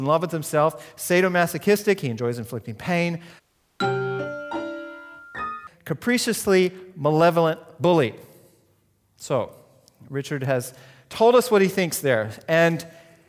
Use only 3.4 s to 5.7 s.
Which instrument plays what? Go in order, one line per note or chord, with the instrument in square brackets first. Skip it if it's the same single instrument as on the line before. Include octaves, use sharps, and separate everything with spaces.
[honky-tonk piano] C3 F#3 G5 [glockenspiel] F6
[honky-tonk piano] D4
D4 E4 A#5
D#6 A6 A#6